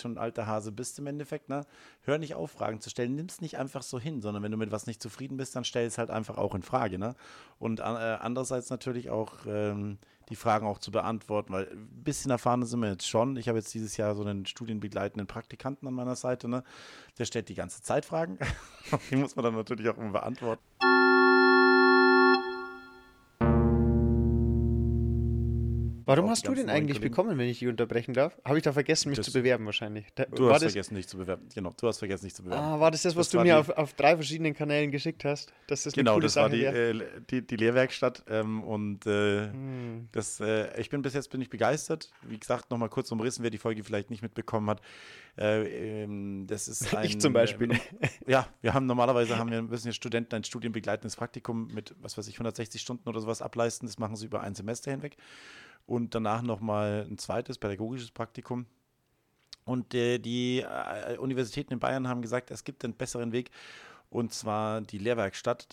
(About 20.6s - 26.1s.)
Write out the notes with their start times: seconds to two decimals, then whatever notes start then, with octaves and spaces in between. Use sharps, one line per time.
20.81 C4 F#4 A5 C#6 F6 A6
23.41 D2 A#2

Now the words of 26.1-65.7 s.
Warum hast du den eigentlich Kollegen. bekommen, wenn ich dich unterbrechen darf? Habe ich da vergessen, mich das, zu bewerben wahrscheinlich? Da, du hast vergessen, dich zu bewerben. Genau, du hast vergessen, dich zu bewerben. Ah, war das das, was das du mir die, auf, auf drei verschiedenen Kanälen geschickt hast? Das ist genau, das Sache war die, äh, die, die, Lehrwerkstatt ähm, und äh, hm. das, äh, ich bin bis jetzt bin ich begeistert. Wie gesagt, nochmal kurz umrissen, wer die Folge vielleicht nicht mitbekommen hat. Äh, ähm, das ist ein, ich zum Beispiel. Äh, ja, wir haben normalerweise haben wir müssen ja Studenten ein studienbegleitendes Praktikum mit was weiß ich 160 Stunden oder sowas ableisten. Das machen sie über ein Semester hinweg und danach nochmal ein zweites pädagogisches Praktikum. Und äh, die äh, Universitäten in Bayern haben gesagt, es gibt einen besseren Weg und zwar die Lehrwerkstatt.